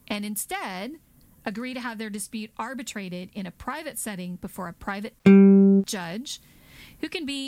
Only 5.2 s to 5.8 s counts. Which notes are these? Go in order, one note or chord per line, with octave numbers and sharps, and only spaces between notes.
G3